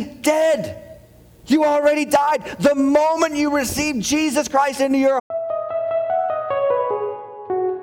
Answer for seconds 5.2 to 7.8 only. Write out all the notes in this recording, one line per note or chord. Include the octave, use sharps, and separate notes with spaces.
E5
D#5
E5
E5
F#5
D#5
C#5
B4
G#4
F#4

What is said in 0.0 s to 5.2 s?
dead. You already died. The moment you received Jesus Christ into your